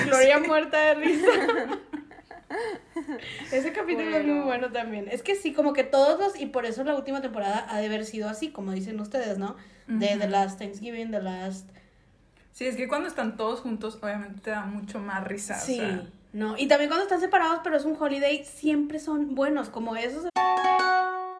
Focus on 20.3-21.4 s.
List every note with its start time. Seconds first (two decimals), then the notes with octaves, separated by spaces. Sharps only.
20.36 F#4 A5
20.57 G#5
20.64 F#4
20.79 F#5